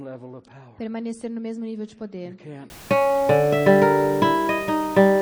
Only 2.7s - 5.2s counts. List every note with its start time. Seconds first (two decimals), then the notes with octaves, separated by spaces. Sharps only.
2.91 C#4
3.29 D3
3.52 E5
3.66 G3
3.82 A#4
4.22 E4
4.49 D#5
4.68 D#4
4.96 G3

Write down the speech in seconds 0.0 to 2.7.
level of power. permanecer no mesmo nível de poder.